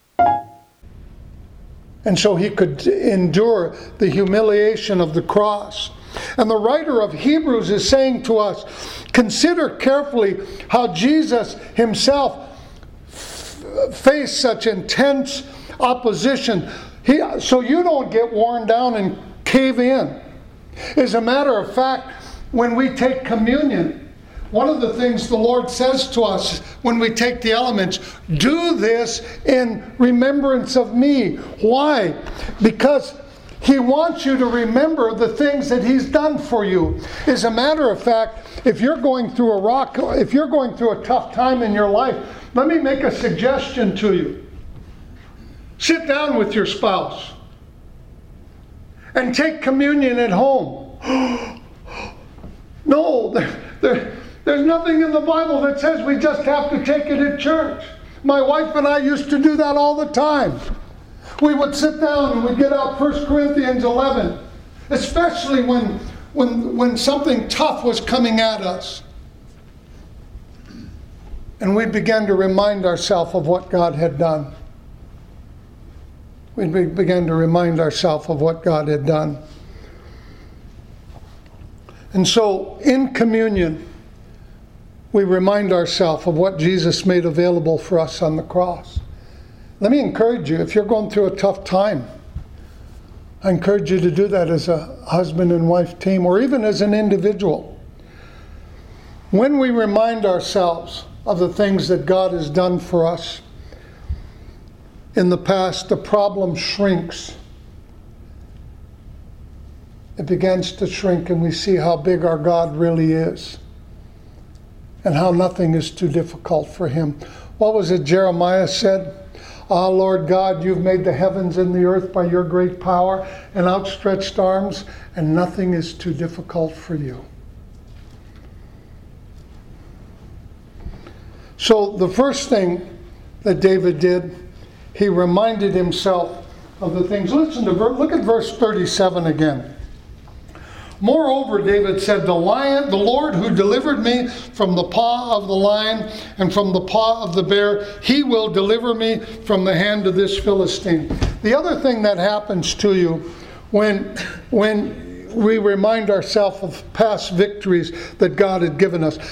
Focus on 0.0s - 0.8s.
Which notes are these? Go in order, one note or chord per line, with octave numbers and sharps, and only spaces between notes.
F5
G#5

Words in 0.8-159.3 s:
And so he could endure the humiliation of the cross. And the writer of Hebrews is saying to us consider carefully how Jesus himself faced such intense opposition. He, so you don't get worn down and cave in. As a matter of fact, when we take communion, one of the things the Lord says to us when we take the elements do this in remembrance of me. Why? Because he wants you to remember the things that He's done for you. As a matter of fact, if you're going through a rock, if you're going through a tough time in your life, let me make a suggestion to you. Sit down with your spouse and take communion at home. no, there, there, there's nothing in the Bible that says we just have to take it at church. My wife and I used to do that all the time we would sit down and we'd get out 1 Corinthians 11, especially when, when, when something tough was coming at us. And we began to remind ourselves of what God had done. We began to remind ourselves of what God had done. And so, in communion, we remind ourselves of what Jesus made available for us on the cross. Let me encourage you if you're going through a tough time, I encourage you to do that as a husband and wife team or even as an individual. When we remind ourselves of the things that God has done for us in the past, the problem shrinks. It begins to shrink, and we see how big our God really is and how nothing is too difficult for Him. What was it Jeremiah said? Ah, Lord God, you've made the heavens and the earth by your great power and outstretched arms, and nothing is too difficult for you. So, the first thing that David did, he reminded himself of the things. Listen to look at verse 37 again. Moreover, David said, The lion, the Lord who delivered me from the paw of the lion and from the paw of the bear, he will deliver me from the hand of this Philistine. The other thing that happens to you when when we remind ourselves of past victories that God had given us.